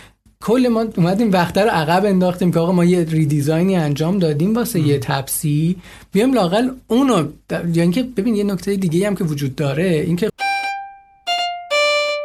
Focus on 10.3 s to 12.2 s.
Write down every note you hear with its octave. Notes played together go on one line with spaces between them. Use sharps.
G5
F5
D5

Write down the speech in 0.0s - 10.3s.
کل ما اومدیم وقت رو عقب انداختیم که آقا ما یه ریدیزاینی انجام دادیم واسه یه تپسی. بیام لاقل اونو در- یا اینکه ببین یه نکته دیگه هم که وجود داره اینکه